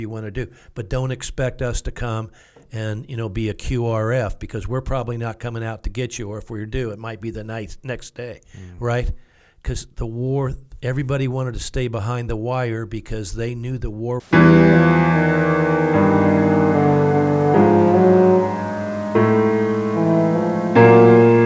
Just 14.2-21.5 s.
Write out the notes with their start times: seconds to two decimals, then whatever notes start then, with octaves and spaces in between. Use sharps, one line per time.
14.33 E2 E3 G3
14.73 F3
15.13 D#3
15.93 G2 G3
16.74 D3
17.14 D3
17.54 G#2 F3 G#3
17.95 F#3
19.15 A2 A3
19.96 E3
20.35 F3
20.75 A#2 F#3 A#3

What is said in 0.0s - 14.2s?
you want to do, but don't expect us to come and you know be a QRF because we're probably not coming out to get you, or if we do, it might be the night, next day, mm. right? Because the war, everybody wanted to stay behind the wire because they knew the war